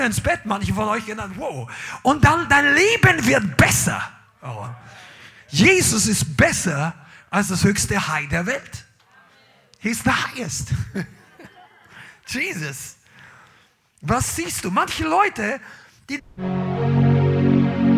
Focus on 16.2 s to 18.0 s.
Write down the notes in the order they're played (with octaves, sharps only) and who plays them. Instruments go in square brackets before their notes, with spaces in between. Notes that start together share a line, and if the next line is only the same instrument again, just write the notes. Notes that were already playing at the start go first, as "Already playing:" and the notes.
[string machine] F#2 C#3 F#3
A#3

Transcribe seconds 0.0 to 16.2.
ins Bett, manche von euch genannt, wow. Und dann dein Leben wird besser. Oh. Jesus ist besser als das höchste High der Welt. He's the highest. Jesus. Was siehst du? Manche Leute, die